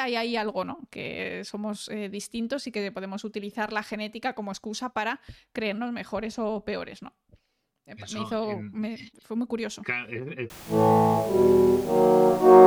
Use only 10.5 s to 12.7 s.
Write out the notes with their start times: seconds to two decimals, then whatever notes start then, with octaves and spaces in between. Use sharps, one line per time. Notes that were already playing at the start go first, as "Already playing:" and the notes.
10.67 A2 E3 A3
11.25 E2 B2 G3
11.82 D#3 F#3 A#3
12.40 F#3 A#3 D#4 F#4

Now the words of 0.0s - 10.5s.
hay ahí algo, ¿no? Que somos eh, distintos y que podemos utilizar la genética como excusa para creernos mejores o peores, ¿no? me hizo, fue muy curioso. es,